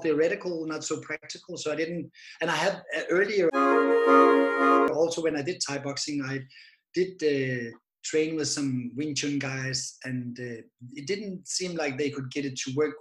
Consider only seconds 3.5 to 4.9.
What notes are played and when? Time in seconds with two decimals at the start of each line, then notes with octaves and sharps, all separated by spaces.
3.53 C#4 F4 G#4 G#5
3.71 A#4
3.89 A#4
4.06 C#4 F4 G#4
4.59 C#4 F4 G#4